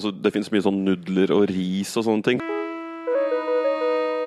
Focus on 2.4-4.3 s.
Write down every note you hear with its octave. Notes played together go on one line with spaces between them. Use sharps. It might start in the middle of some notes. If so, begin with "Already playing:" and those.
Already playing: E4
G#4
B4
D#4 C#5
B4
B4
C#5
B4